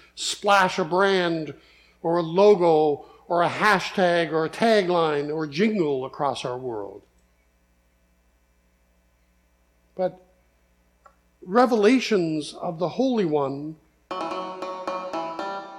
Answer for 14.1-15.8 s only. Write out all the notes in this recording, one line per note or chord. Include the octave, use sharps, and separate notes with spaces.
F#3
E3
F#3
F#3
F#3
E3
G3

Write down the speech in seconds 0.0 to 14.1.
splash a brand or a logo or a hashtag or a tagline or jingle across our world. But revelations of the Holy One